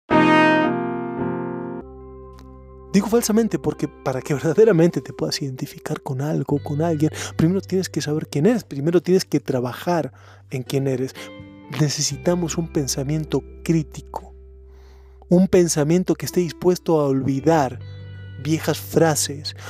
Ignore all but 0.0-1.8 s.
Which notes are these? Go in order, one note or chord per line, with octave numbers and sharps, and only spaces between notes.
C3 F3 A#3 D#4
C3 F3 A#3
C3 F3 A#3